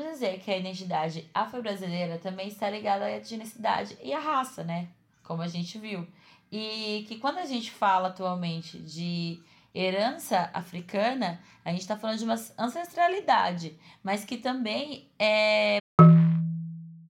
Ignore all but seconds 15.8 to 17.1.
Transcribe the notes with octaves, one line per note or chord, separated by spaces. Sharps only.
E3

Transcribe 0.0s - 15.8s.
dizer que a identidade afro-brasileira também está ligada à etnicidade e à raça, né? Como a gente viu. E que quando a gente fala atualmente de herança africana, a gente está falando de uma ancestralidade, mas que também é